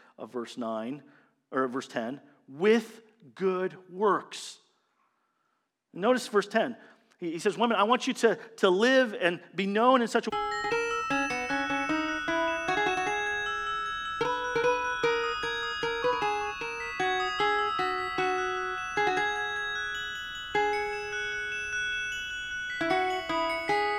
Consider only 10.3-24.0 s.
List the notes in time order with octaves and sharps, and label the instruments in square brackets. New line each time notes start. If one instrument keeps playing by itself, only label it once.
[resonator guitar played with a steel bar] G#4 [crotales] E6
[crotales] A#6
[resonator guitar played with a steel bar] G#4
[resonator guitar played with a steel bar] A#4 [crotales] E7
[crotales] E6
[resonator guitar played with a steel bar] C#4 [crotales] E7
[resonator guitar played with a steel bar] B3 [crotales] C#7
[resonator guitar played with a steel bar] C#4 [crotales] F#6
[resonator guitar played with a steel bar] C#4 [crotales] E7
[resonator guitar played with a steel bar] D#4 [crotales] D#6
[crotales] F#6
[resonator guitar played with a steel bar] E4 [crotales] F#6
[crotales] E7
[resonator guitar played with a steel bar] F#4 [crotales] G#6
[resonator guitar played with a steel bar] G#4
[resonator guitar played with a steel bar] F#4 [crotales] E7
[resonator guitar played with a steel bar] F#4
[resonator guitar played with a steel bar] G#4 [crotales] G#6
[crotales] G#6
E6
E6
G#6
E6
[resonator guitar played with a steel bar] A#4
[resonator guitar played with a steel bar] B4 [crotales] F#6
[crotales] F#6
[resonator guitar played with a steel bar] A#4
[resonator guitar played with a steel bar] B4 [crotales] D#7
[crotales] F#6
[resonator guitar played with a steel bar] A#4 [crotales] D#6
[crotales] D#6
[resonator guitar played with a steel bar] A#4 [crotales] G#6
[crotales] D#6
[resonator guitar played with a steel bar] A#4 [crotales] G#6
[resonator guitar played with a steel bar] B4 [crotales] C#6
[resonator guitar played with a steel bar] A#4
[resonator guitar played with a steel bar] G#4 [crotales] E7
[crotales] C#6
[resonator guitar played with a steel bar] A#4 [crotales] E7
[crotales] B6
[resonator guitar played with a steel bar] F#4 [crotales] G#6
[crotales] D#6
[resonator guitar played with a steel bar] G#4 [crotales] E6
[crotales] E6
[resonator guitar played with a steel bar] F#4 [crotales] B6
[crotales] B6
[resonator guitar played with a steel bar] F#4 [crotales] E7
[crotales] F#6
F#6
E7
[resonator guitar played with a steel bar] G#4 [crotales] G#6
[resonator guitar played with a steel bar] F#4
[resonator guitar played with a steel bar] G#4 [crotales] G#6
[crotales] G#6
G#6
F#6
F#7
F#7
F#7
[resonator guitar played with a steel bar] G#4 [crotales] E7
[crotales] C#7
E7
F#6
F#6
E7
F#6
E7
F#7
F#6
F#6
B6
[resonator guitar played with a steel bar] E4
[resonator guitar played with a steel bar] F#4 [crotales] C#7
[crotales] F#7
[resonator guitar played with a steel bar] E4 [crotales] D#6
[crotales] C#7
[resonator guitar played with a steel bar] G#4 [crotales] B6